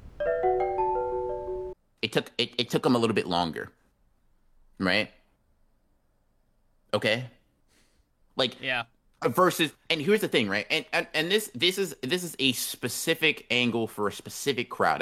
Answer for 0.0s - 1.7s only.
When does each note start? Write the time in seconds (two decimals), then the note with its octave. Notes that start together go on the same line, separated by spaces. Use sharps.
0.20 D5
0.26 B4 E5
0.43 F#4 F#5
0.60 D5 G5
0.78 F#4 A5
0.95 B4
1.12 F#4
1.29 D5
1.47 F#4